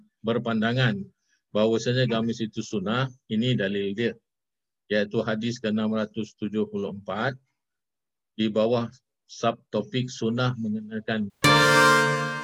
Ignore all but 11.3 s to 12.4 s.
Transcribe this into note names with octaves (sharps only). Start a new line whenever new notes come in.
D3 A#3 C5 D5